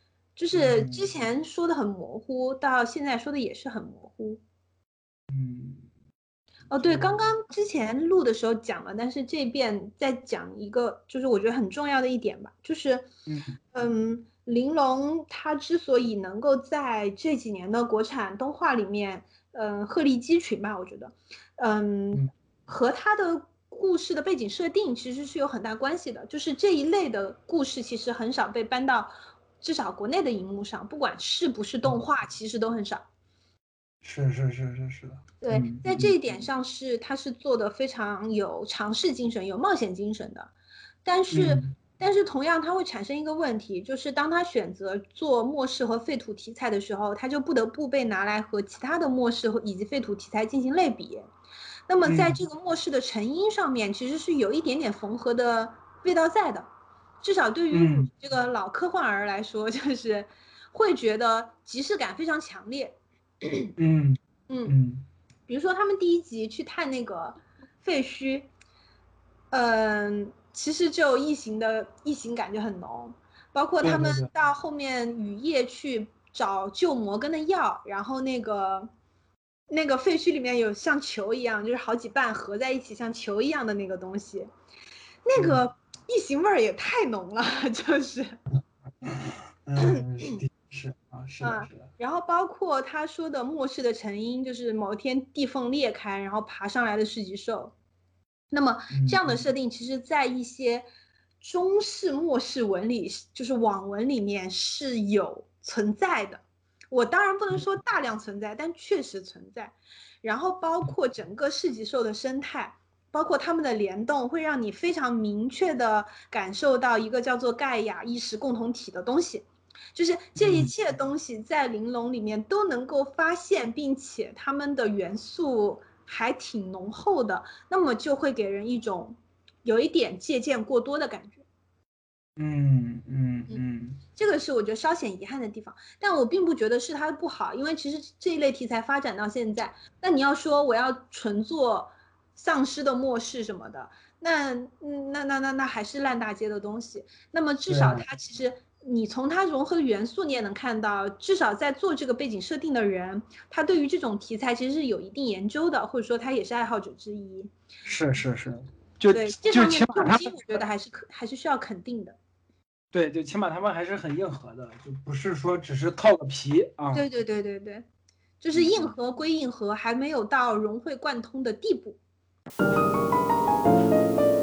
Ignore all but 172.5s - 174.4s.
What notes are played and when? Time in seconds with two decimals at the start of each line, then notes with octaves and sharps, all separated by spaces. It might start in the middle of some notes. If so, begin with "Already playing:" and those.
172.59 F#1 F#2 D#3 G3 F6
172.76 D#6
172.94 C#6
173.12 B5
173.30 A#5
173.47 G#5
173.65 A2 F3 A3 C#4 F5
173.92 D#5
174.18 D5